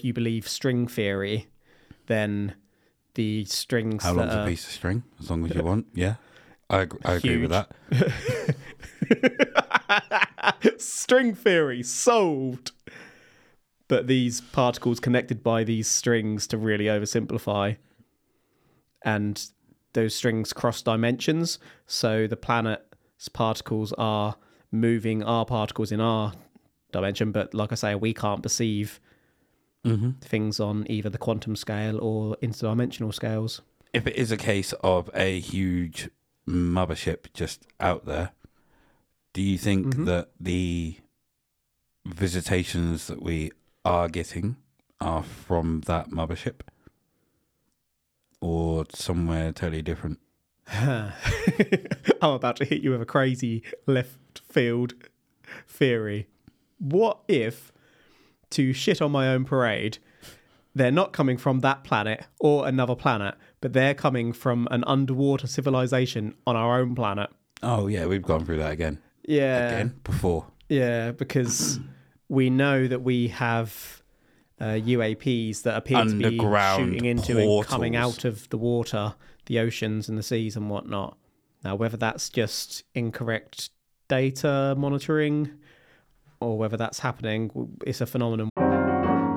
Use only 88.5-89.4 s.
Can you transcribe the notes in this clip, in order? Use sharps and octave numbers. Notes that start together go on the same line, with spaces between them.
F#2 D#3 G3 C4 F#4
F4
F#4
G#2 F3 A#3 C#4 F#4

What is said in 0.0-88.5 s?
you believe string theory, then the strings How long's a piece of string? As long as you want. Yeah, I, I agree with that. string theory solved. But these particles connected by these strings to really oversimplify, and those strings cross dimensions. So the planet's particles are moving our particles in our dimension, but like I say, we can't perceive Mm-hmm. things on either the quantum scale or interdimensional scales. If it is a case of a huge mothership just out there, do you think Mhm. that the visitations that we are getting are from that mothership or somewhere totally different. I'm about to hit you with a crazy left field theory. What if, to shit on my own parade, they're not coming from that planet or another planet, but they're coming from an underwater civilization on our own planet? Oh yeah, we've gone through that again. Yeah. Again before. Yeah, because we know that we have uh, UAPs that appear to be shooting into and coming out of the water, the oceans and the seas and whatnot. Now, whether that's just incorrect data monitoring or whether that's happening, it's a phenomenon